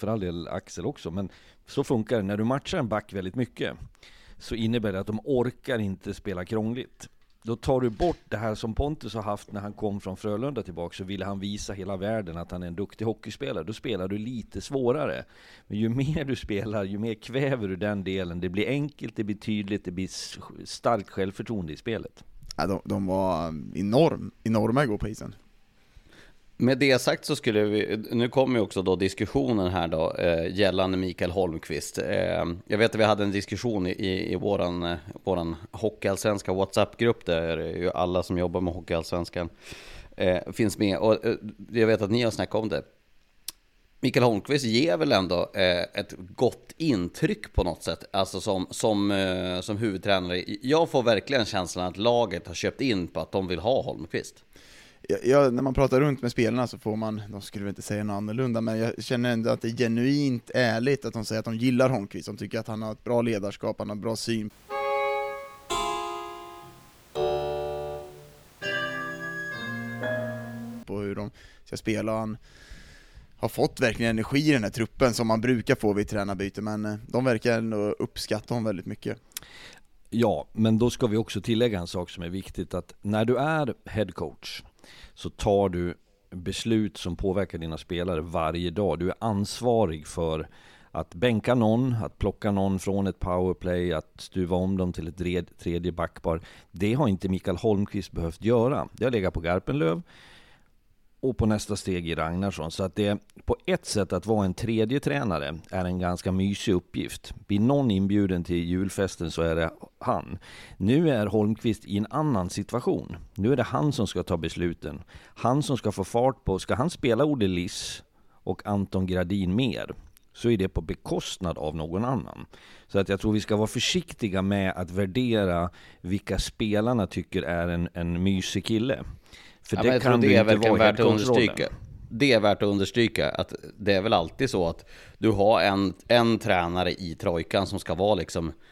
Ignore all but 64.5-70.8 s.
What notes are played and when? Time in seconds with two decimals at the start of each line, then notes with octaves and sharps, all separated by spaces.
64.70 G#4 C#5
65.70 E4 F4 G#4
67.16 D2
68.62 C3 E3 G4 D5 G#6
69.51 A#2 A#3 C5
70.01 B3 D#5 G#6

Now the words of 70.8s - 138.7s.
på hur de ska spela, han har fått verkligen energi i den här truppen som man brukar få vid tränarbyte, men eh, de verkar ändå uppskatta honom väldigt mycket. Ja, men då ska vi också tillägga en sak som är viktigt, att när du är headcoach så tar du beslut som påverkar dina spelare varje dag. Du är ansvarig för att bänka någon, att plocka någon från ett powerplay, att stuva om dem till ett tredje backpar. Det har inte Mikael Holmqvist behövt göra. Det har legat på Garpenlöv. och på nästa steg i Ragnarsson. Så att det på ett sätt att vara en tredje tränare är en ganska mysig uppgift. Blir någon inbjuden till julfesten så är det han. Nu är Holmqvist i en annan situation. Nu är det han som ska ta besluten. Han som ska få fart på, ska han spela Olle Liss och Anton Gradin mer? Så är det på bekostnad av någon annan. Så att jag tror vi ska vara försiktiga med att värdera vilka spelarna tycker är en, en mysig kille. För ja, det kan det är inte vara värt att understryka. Det är värt att understryka att det är väl alltid så att du har en, en tränare i trojkan som ska vara liksom